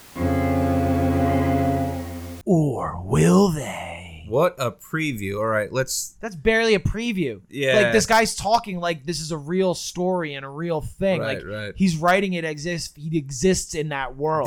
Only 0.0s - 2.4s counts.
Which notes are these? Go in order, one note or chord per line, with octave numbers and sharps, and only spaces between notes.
F2 C#3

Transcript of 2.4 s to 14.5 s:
Or will they? What a preview. All right, let's. That's barely a preview. Yeah. Like this guy's talking like this is a real story and a real thing. Right, like right. he's writing it exists. He exists in that world.